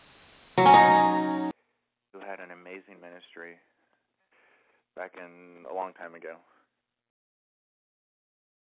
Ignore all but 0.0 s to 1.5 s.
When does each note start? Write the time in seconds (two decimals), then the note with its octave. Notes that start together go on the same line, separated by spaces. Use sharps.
0.58 F#3
0.66 C#4
0.74 D#4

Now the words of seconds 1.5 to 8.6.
who had an amazing ministry back in a long time ago.